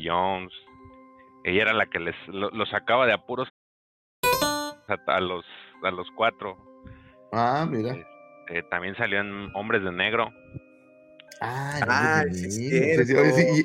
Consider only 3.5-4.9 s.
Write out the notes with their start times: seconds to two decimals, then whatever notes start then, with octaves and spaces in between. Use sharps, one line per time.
4.24 B4
4.33 C5
4.42 D4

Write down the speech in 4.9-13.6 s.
a, a los a los cuatro. Ah, mira. Eh, también salió en Hombres de Negro. Ah, Ah, sí, sí, sí,